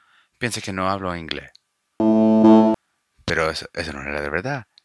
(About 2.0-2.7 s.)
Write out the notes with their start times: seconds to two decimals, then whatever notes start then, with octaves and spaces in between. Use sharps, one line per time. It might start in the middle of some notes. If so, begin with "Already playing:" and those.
Already playing: A2
2.43 A2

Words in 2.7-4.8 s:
Pero eso, no era de verdad.